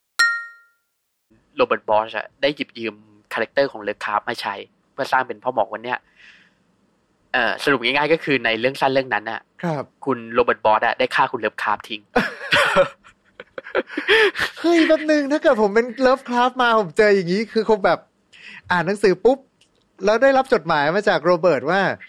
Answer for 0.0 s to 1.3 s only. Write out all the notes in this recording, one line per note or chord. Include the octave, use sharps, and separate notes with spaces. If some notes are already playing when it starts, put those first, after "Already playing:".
F6 A#6